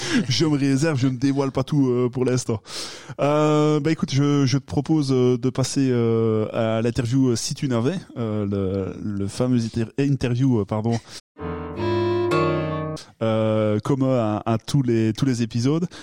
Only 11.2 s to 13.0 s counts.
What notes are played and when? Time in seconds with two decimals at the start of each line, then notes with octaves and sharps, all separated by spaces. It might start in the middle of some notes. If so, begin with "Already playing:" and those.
11.37 E2 D3 D#3
11.74 G#2 D4 E4 F4
12.31 F#2 D#3 A3 D4 C#5 A5